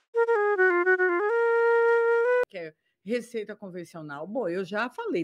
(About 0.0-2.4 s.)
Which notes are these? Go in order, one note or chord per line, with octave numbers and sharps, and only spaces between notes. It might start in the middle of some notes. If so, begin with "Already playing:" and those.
A#4
A#4
G#4
F#4
F4
F#4
F#4
F4
G#4
A#4
B4